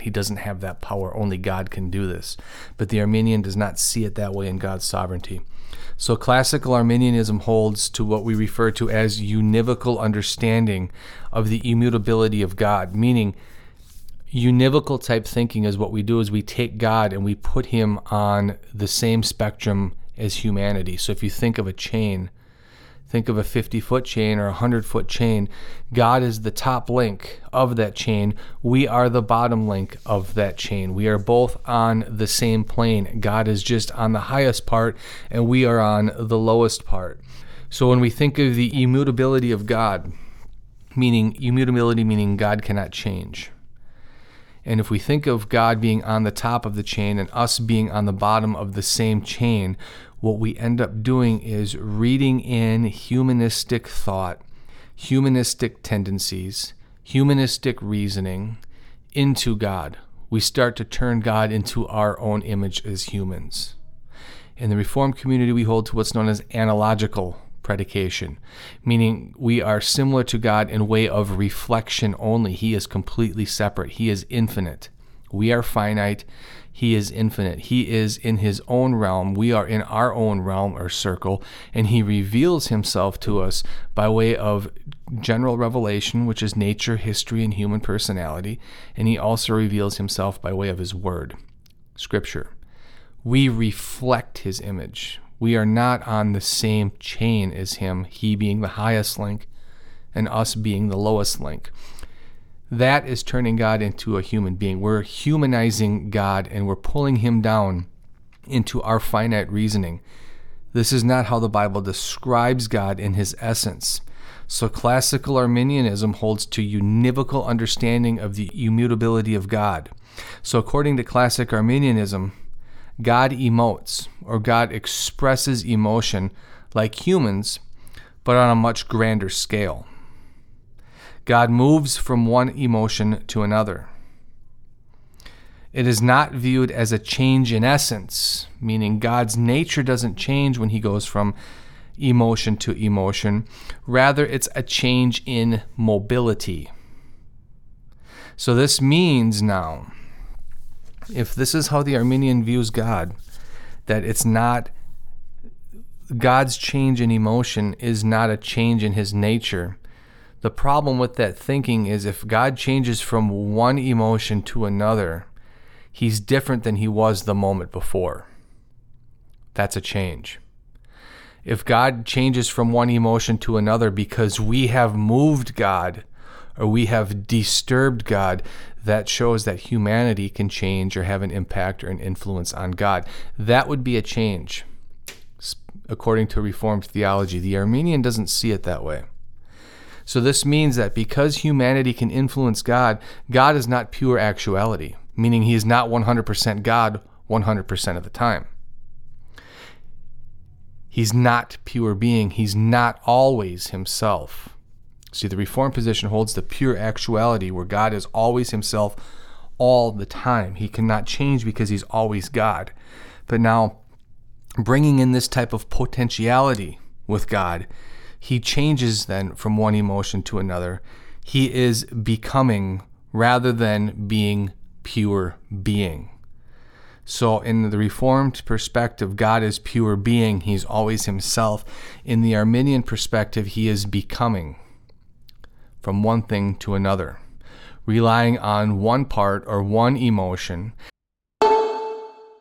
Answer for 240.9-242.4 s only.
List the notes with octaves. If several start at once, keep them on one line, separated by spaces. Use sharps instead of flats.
A4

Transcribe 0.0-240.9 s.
He doesn't have that power. Only God can do this. But the Arminian does not see it that way in God's sovereignty. So classical Arminianism holds to what we refer to as univocal understanding of the immutability of God, meaning univocal type thinking is what we do is we take God and we put him on the same spectrum as humanity. So if you think of a chain, Think of a 50 foot chain or a 100 foot chain. God is the top link of that chain. We are the bottom link of that chain. We are both on the same plane. God is just on the highest part, and we are on the lowest part. So when we think of the immutability of God, meaning immutability meaning God cannot change. And if we think of God being on the top of the chain and us being on the bottom of the same chain, what we end up doing is reading in humanistic thought, humanistic tendencies, humanistic reasoning into God. We start to turn God into our own image as humans. In the Reformed community, we hold to what's known as analogical predication, meaning we are similar to God in way of reflection only. He is completely separate, He is infinite. We are finite. He is infinite. He is in his own realm. We are in our own realm or circle. And he reveals himself to us by way of general revelation, which is nature, history, and human personality. And he also reveals himself by way of his word, scripture. We reflect his image. We are not on the same chain as him, he being the highest link and us being the lowest link. That is turning God into a human being. We're humanizing God and we're pulling him down into our finite reasoning. This is not how the Bible describes God in his essence. So classical Arminianism holds to univocal understanding of the immutability of God. So according to classic Arminianism, God emotes or God expresses emotion like humans, but on a much grander scale. God moves from one emotion to another. It is not viewed as a change in essence, meaning God's nature doesn't change when he goes from emotion to emotion. Rather, it's a change in mobility. So, this means now, if this is how the Arminian views God, that it's not God's change in emotion is not a change in his nature. The problem with that thinking is if God changes from one emotion to another, he's different than he was the moment before. That's a change if God changes from one emotion to another because we have moved God or we have disturbed God, that shows that humanity can change or have an impact or an influence on God. That would be a change, according to Reformed theology. The Arminian doesn't see it that way. So, this means that because humanity can influence God, God is not pure actuality, meaning he is not 100% God 100% of the time. He's not pure being. He's not always himself. See, the Reformed position holds the pure actuality where God is always himself all the time. He cannot change because he's always God. But now, bringing in this type of potentiality with God, he changes then from one emotion to another. He is becoming rather than being pure being. So, in the Reformed perspective, God is pure being, He's always Himself. In the Arminian perspective, He is becoming from one thing to another, relying on one part or one emotion,